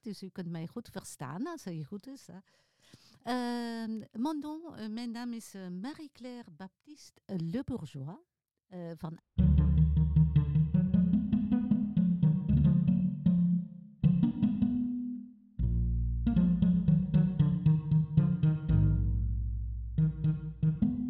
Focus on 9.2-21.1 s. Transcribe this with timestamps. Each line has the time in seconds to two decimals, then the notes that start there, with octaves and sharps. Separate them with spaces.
9.38 D2 D#3 F#3
9.43 D3
9.58 D3 F3
9.77 D#3
9.97 D#3
10.16 D#3
10.36 D3
10.55 D#3
10.74 D#3 F#3
10.94 F3 G#3
11.13 G#3 B3
11.32 G#3 B3
11.51 G#3 B3
11.71 G#3 B3
11.97 F3 G#3
12.23 D#3 F#3
12.48 D2 G#3
12.53 D3 A#3
12.64 F3 G#3
12.87 F#3 A#3
13.26 F3 G#3
14.04 D3 F3
14.23 A#3 D4
14.42 G#3 B3
14.62 G#3 B3
15.59 A#1 A#2
16.27 A#3
16.36 F3 G#3
16.62 F3 G#3
16.88 D#3 F#3
17.14 D#3 F#3
17.39 D3 F3
17.66 D#3
17.91 D#3
18.17 D3 F3
18.43 D#3
18.68 A#1 G#2 D#3
19.98 D#3
20.24 D#3
20.63 D#3
20.82 G#3 B3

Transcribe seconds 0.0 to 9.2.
dus u kunt mij goed verstaan als het goed is. Hè. Mon nom, euh, mijn naam is Marie-Claire Baptiste Le Bourgeois, euh, van